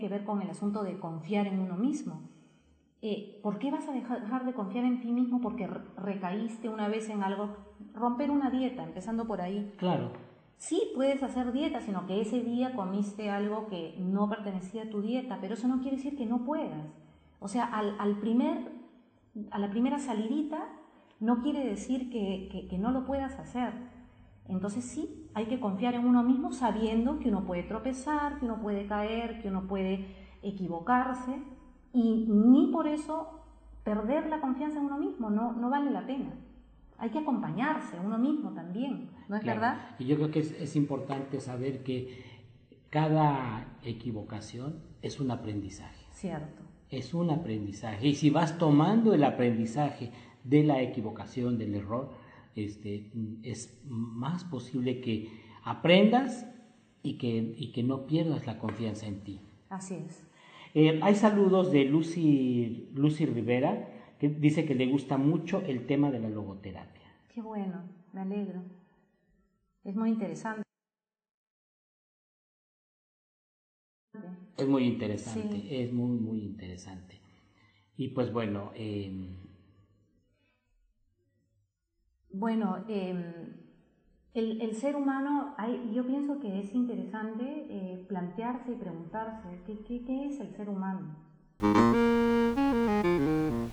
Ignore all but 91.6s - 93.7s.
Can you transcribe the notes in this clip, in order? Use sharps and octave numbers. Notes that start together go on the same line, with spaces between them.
G#2
G#2
A#2
A#3
C#4
A#3
G#3
F3
C#3
D#3
A#2